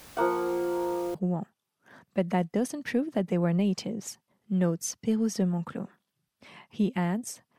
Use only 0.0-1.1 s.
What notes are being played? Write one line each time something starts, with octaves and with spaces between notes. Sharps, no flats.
F3 A#3 F#5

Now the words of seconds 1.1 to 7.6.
Rouen. But that doesn't prove that they were natives, notes Pérouse de Montclos. He adds,